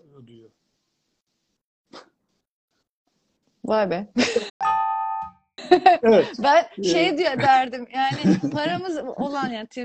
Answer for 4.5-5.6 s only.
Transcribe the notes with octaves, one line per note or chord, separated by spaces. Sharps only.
G5 A5 D#6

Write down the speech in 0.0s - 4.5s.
ödüyor. Vay be.